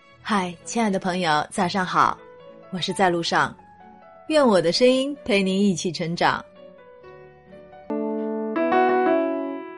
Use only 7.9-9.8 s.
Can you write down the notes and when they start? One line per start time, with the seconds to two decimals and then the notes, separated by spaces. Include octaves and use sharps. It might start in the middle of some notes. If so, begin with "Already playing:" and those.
Already playing: A3 D4
8.56 B3 E4
8.72 F#4
8.89 F#4
9.06 C#4 E4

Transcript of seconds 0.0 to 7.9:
嗨，亲爱的朋友，早上好，我是在路上，愿我的声音陪您一起成长。